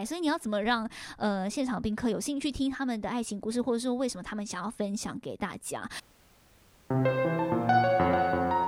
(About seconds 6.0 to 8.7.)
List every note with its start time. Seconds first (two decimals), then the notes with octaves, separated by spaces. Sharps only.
6.90 C3
7.05 C5
7.25 E3
7.39 A5
7.52 A#2
7.69 F#5
7.84 C#5
7.99 F2
8.13 F#5
8.33 F2
8.51 A#5